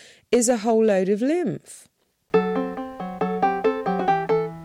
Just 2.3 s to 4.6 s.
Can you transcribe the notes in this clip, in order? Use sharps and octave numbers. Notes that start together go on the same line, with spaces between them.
F#3 A4
C4
C4
F#3
F#3 A4
C4 G4
C4 A4
F#3 G4
F#4
E3 G4
E3 A4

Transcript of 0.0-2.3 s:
is a whole load of lymph.